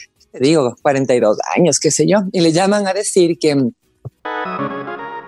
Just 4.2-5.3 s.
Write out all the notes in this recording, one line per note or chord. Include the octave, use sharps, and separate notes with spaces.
D#4 A4 B4 F#5 G#5
F#3 E5 D#6
C#3 G#3 C#4 D4
C#4 G#4
F4 G#4
A#4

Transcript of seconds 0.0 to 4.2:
digo, 42 años, qué sé yo, y le llaman a decir que